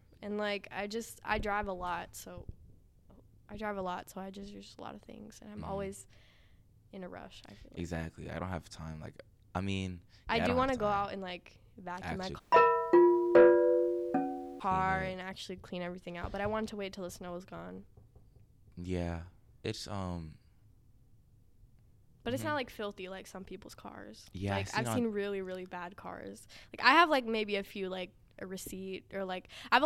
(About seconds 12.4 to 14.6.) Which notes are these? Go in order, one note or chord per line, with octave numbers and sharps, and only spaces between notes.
A#4 E5 B5
F4
F4 B4 D5
C#4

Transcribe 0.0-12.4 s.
And like I just I drive a lot, so I drive a lot, so I just use a lot of things, and I'm Mhm. always in a rush. I feel like. Exactly. I don't have time. Like, I mean, I yeah, do don't want to go out and like vacuum Actually my